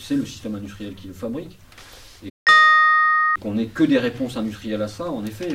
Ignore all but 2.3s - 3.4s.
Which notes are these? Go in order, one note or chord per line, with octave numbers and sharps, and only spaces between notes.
D#6 A#6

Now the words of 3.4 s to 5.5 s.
qu'on n'ait que des réponses industrielles à ça. En effet,